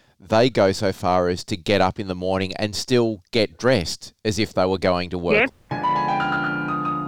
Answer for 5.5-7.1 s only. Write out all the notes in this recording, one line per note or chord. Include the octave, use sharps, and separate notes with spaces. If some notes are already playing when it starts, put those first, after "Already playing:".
D3 F3 G#3 B3 D4 G#5
B5
G#5
G5
F6
F6
F6
D#6
D#6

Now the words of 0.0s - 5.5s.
they go so far as to get up in the morning and still get dressed as if they were going to work, yep.